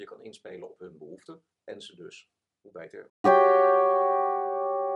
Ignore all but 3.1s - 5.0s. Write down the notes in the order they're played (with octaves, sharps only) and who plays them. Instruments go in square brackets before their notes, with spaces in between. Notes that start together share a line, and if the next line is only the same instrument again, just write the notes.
[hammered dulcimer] F#4 G4 C#5 G5